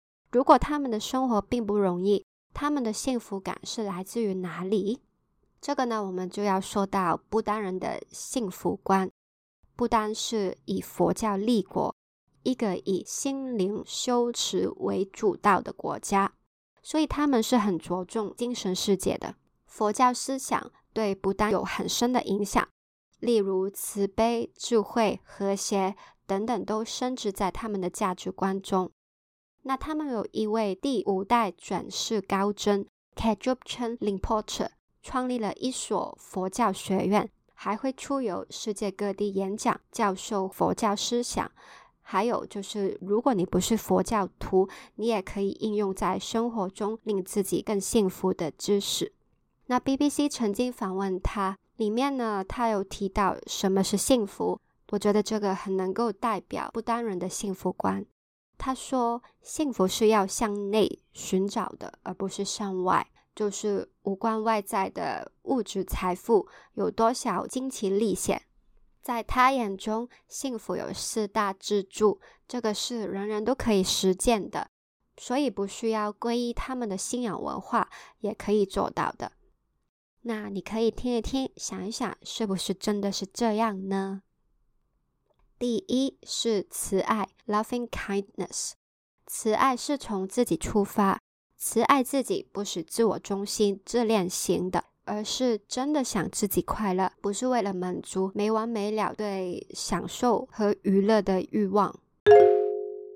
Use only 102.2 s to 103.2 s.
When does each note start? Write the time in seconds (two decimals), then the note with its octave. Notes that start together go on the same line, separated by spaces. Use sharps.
102.26 G#4
102.31 F5
102.35 C5
102.40 F#4